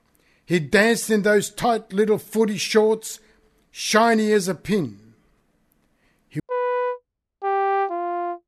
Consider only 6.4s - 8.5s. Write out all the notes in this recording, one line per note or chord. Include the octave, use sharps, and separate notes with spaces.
B4
G4
F4